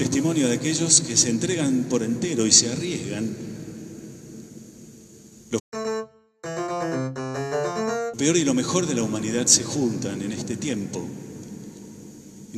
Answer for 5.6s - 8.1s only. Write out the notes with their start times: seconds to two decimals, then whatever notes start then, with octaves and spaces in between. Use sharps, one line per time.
5.73 A3
5.85 A3
6.44 E3
6.57 F3
6.68 F3
6.81 E3
6.92 C3
7.16 C3
7.35 C#3
7.52 D3
7.64 F3
7.76 A3
7.88 A#3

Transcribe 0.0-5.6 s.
testimonio de aquellos que se entregan por entero y se arriesgan. Lo